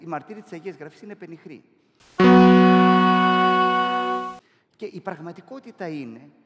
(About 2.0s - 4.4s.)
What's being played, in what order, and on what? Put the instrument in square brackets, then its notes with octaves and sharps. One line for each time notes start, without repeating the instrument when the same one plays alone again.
[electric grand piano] F#3 B3 [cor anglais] F#4